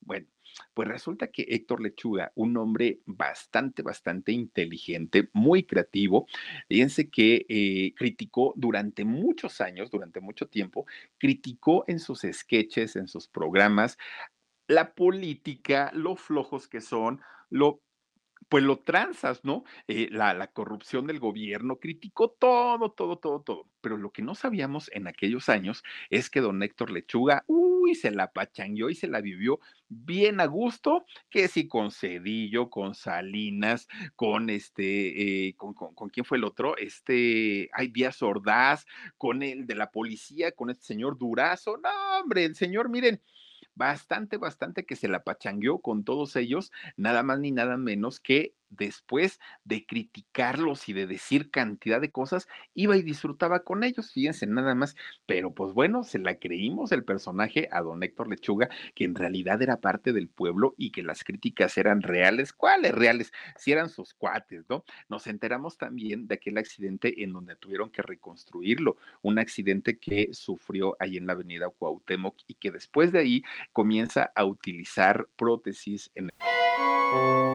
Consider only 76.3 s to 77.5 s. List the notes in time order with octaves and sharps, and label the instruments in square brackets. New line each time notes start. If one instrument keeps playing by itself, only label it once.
[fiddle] B4 C6 [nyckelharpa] F5
[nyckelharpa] C#4 B4 [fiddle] C#6
[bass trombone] C3 [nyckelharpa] A5